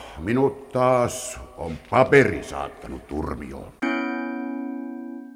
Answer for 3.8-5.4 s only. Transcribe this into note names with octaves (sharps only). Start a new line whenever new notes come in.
B3 C#4 E4 G6 C#7 D7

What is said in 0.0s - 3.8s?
minut taas on paperi saattanut turmioon.